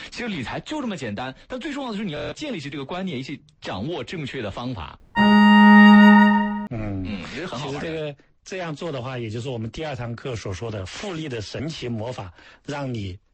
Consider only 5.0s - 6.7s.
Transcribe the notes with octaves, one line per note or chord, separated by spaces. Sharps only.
G#3 A#5